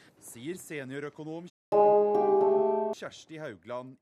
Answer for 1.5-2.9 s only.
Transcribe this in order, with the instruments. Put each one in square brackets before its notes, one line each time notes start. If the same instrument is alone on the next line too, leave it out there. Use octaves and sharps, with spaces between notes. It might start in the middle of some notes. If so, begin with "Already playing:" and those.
[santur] G#3
G4
A3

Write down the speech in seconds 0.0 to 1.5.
Sier seniorøkonom